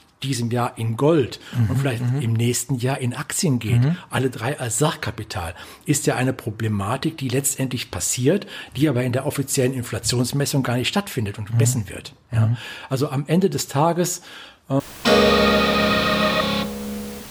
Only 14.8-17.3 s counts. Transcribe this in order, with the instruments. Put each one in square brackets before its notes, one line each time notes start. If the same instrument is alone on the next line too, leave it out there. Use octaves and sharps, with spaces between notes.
[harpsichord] C#2 A#3 [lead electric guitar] F3 C#4 [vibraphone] G#3 [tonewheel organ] D#5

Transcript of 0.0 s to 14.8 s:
diesem Jahr in Gold mhm, und vielleicht mhm. im nächsten Jahr in Aktien geht, mhm. alle drei als Sachkapital, ist ja eine Problematik, die letztendlich passiert, die aber in der offiziellen Inflationsmessung gar nicht stattfindet und gemessen wird. Ja? Mhm. Also am Ende des Tages